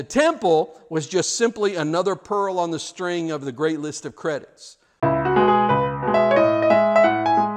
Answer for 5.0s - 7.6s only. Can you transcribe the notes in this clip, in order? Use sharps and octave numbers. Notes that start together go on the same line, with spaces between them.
C#2 E4
F#4
B2 G#3
G#4
C#2 B4
B2 G#3
E5
C#5
A2 D#5
D#5
G#3 E5
E5
A2 F#5
G#5
G#3